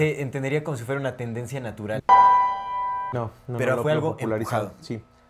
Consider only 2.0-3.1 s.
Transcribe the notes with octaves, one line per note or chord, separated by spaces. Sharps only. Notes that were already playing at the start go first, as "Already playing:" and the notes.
G5 B5